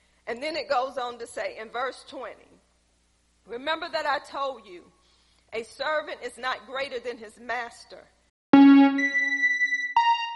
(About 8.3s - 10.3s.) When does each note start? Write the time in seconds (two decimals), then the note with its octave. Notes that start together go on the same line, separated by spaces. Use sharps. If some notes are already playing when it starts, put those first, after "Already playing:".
8.53 C#4
8.98 B6
9.96 A#5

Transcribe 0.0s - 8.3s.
And then it goes on to say in verse 20, remember that I told you, a servant is not greater than his master,